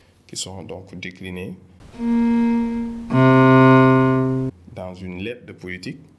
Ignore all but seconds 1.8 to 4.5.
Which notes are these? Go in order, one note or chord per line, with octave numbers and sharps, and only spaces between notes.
A#3
C3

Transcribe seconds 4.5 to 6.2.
dans une lettre de politique